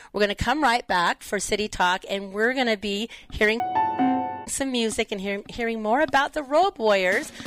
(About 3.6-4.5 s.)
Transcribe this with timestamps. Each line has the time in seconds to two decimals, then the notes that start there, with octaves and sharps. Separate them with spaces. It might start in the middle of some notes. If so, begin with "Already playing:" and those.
Already playing: F#5
3.75 A5
3.98 C4 F#5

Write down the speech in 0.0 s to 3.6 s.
We're going to come right back for City Talk and we're going to be hearing